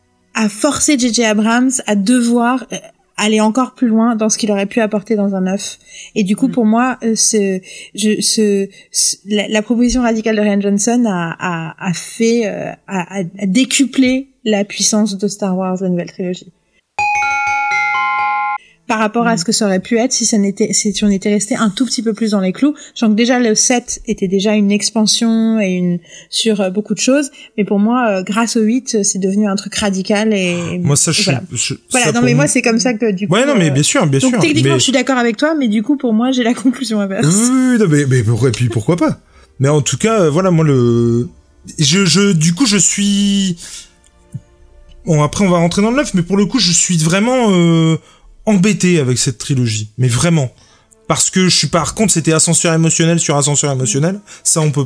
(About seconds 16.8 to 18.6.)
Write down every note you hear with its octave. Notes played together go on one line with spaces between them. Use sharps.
G#5 D#7
C#7
F6
C#7
G#5 C#7
F6 C7
C6
G#5